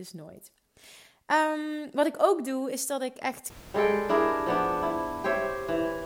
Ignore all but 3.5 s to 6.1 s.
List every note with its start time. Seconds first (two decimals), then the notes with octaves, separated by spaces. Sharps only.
3.74 G3 G#3 A4 G5
4.09 D4 E4 G#4 A#4
4.46 F3 B3 D4
4.82 E4
5.24 G4 C5 C#5 E5
5.68 E3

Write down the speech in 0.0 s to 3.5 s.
dus nooit. Um, wat ik ook doe, is dat ik echt